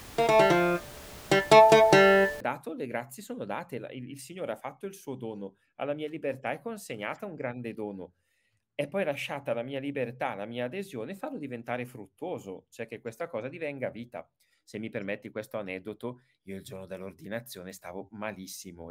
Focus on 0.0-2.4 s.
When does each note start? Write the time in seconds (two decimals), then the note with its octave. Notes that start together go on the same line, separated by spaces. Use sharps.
0.18 A#3
0.29 A3
0.39 G3
0.50 F3
1.31 G3
1.51 A3
1.72 A3
1.93 G3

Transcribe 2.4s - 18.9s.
dato, le grazie sono date, il, il Signore ha fatto il suo dono, alla mia libertà è consegnata un grande dono. E poi lasciata la mia libertà, la mia adesione, farlo diventare fruttuoso, cioè che questa cosa divenga vita. Se mi permetti questo aneddoto, io il giorno dell'ordinazione stavo malissimo,